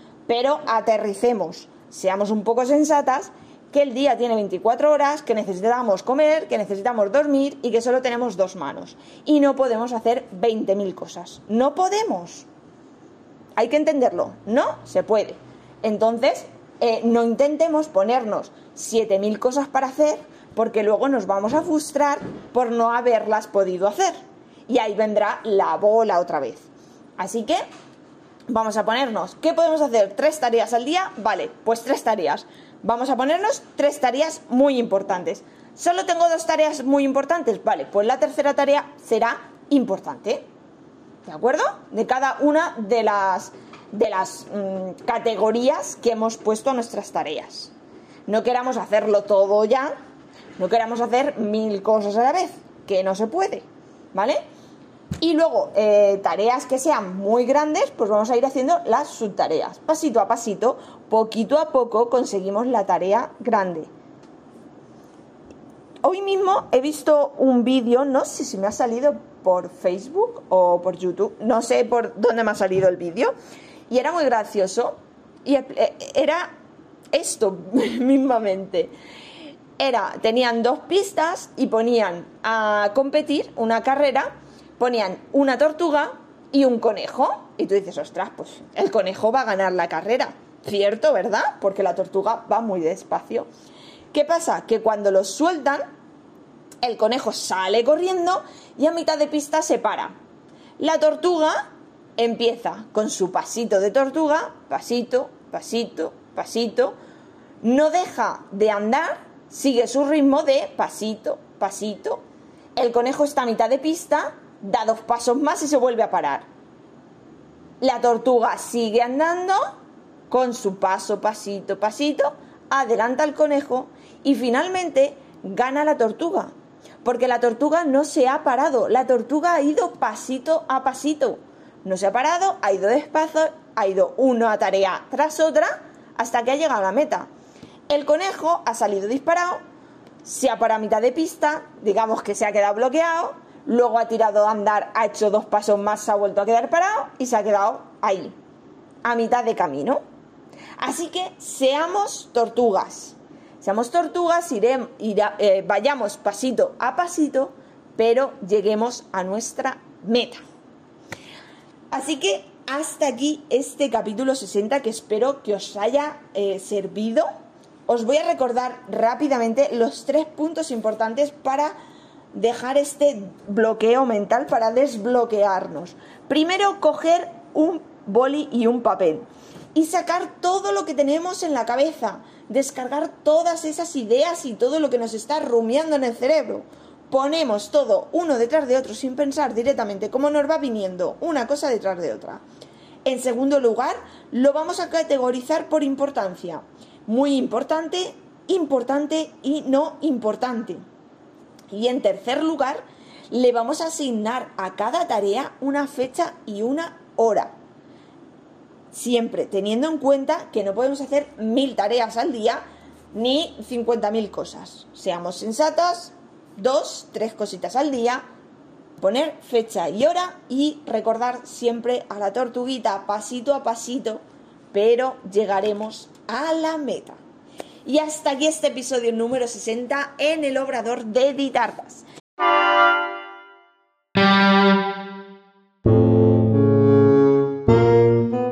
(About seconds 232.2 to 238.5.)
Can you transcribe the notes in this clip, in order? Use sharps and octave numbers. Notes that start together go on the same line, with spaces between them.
D4 F4 G4 D5 F5 B5
G3
F2 A2
C#3
A#2 A#3
B3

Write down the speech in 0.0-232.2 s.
Pero aterricemos, seamos un poco sensatas, que el día tiene 24 horas, que necesitamos comer, que necesitamos dormir y que solo tenemos dos manos. Y no podemos hacer 20.000 cosas. No podemos. Hay que entenderlo. No se puede. Entonces, eh, no intentemos ponernos 7.000 cosas para hacer porque luego nos vamos a frustrar por no haberlas podido hacer. Y ahí vendrá la bola otra vez. Así que vamos a ponernos, ¿qué podemos hacer? ¿Tres tareas al día? Vale, pues tres tareas. Vamos a ponernos tres tareas muy importantes. ¿Solo tengo dos tareas muy importantes? Vale, pues la tercera tarea será importante. ¿De acuerdo? De cada una de las de las mm, categorías que hemos puesto a nuestras tareas. No queramos hacerlo todo ya, no queramos hacer mil cosas a la vez, que no se puede, ¿vale? Y luego, eh, tareas que sean muy grandes, pues vamos a ir haciendo las subtareas. Pasito a pasito, poquito a poco conseguimos la tarea grande. Hoy mismo he visto un vídeo, no sé si me ha salido por Facebook o por YouTube, no sé por dónde me ha salido el vídeo, y era muy gracioso. Y eh, era esto mismamente. Era, tenían dos pistas y ponían a competir una carrera, ponían una tortuga y un conejo. Y tú dices, ostras, pues el conejo va a ganar la carrera. Cierto, ¿verdad? Porque la tortuga va muy despacio. ¿Qué pasa? Que cuando los sueltan, el conejo sale corriendo y a mitad de pista se para. La tortuga empieza con su pasito de tortuga, pasito, pasito, pasito, no deja de andar, sigue su ritmo de pasito, pasito. El conejo está a mitad de pista, da dos pasos más y se vuelve a parar. La tortuga sigue andando con su paso, pasito, pasito, adelanta al conejo y finalmente gana la tortuga. Porque la tortuga no se ha parado, la tortuga ha ido pasito a pasito no se ha parado, ha ido despacio, ha ido una tarea tras otra hasta que ha llegado a la meta. El conejo ha salido disparado, se ha parado a mitad de pista, digamos que se ha quedado bloqueado, luego ha tirado a andar, ha hecho dos pasos más, se ha vuelto a quedar parado y se ha quedado ahí, a mitad de camino. Así que seamos tortugas. Seamos tortugas, iremos, eh, vayamos pasito a pasito, pero lleguemos a nuestra meta. Así que hasta aquí este capítulo 60 que espero que os haya eh, servido. Os voy a recordar rápidamente los tres puntos importantes para dejar este bloqueo mental, para desbloquearnos. Primero, coger un boli y un papel y sacar todo lo que tenemos en la cabeza, descargar todas esas ideas y todo lo que nos está rumiando en el cerebro. Ponemos todo uno detrás de otro sin pensar directamente cómo nos va viniendo una cosa detrás de otra. En segundo lugar, lo vamos a categorizar por importancia. Muy importante, importante y no importante. Y en tercer lugar, le vamos a asignar a cada tarea una fecha y una hora. Siempre teniendo en cuenta que no podemos hacer mil tareas al día ni 50.000 cosas. Seamos sensatas, dos, tres cositas al día, poner fecha y hora y recordar siempre a la tortuguita pasito a pasito, pero llegaremos a la meta. Y hasta aquí este episodio número 60 en el Obrador de Ditartas.